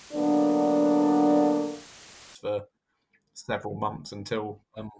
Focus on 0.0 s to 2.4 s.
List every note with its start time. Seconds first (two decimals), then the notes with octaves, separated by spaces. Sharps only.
0.13 D3 F#3 A#3 B3 D4